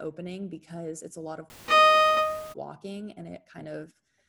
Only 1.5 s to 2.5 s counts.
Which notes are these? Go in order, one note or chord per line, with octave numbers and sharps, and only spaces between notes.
D#5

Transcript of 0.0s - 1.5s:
opening because it's a lot of